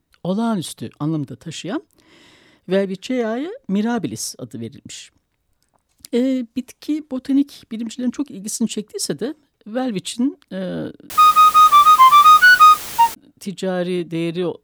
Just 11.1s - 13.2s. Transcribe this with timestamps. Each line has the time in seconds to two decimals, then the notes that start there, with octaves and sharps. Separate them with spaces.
11.18 D#6
11.36 D#6
11.54 D#6
11.72 D6
11.85 D#6
11.98 C6
12.11 D6
12.24 D#6
12.42 F#6
12.60 D#6
12.98 A#5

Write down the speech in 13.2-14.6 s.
ticari değeri